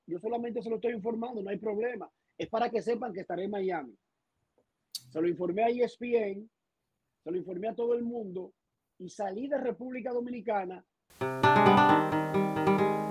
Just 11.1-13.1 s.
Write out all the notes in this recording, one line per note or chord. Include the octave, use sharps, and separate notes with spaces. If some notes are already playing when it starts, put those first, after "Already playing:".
C3
C3 D4
G#3
G3 B3
D4
D#3 C4
D#3
G3
D#3
G3
G3 G#3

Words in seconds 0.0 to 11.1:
Yo solamente se lo estoy informando, no hay problema. Es para que sepan que estaré en Miami. Se lo informé a ESPN, se lo informé a todo el mundo y salí de República Dominicana